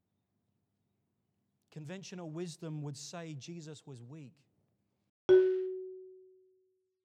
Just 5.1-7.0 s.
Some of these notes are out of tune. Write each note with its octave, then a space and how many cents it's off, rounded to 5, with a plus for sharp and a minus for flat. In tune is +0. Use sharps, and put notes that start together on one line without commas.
F#4 +15